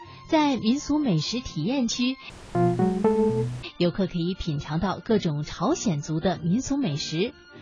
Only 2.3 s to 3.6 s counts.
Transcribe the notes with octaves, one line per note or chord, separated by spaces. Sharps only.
B2 F3 F4
F#3 G#3 F#4
G#3 A3 A4
B2